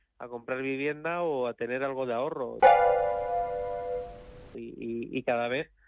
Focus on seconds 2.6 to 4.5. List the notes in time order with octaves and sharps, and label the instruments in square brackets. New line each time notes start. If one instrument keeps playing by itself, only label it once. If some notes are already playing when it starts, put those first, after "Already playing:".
[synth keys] B4 D5 F5 [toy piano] C5 G5 G#5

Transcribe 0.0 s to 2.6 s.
a comprar vivienda o a tener algo de ahorro.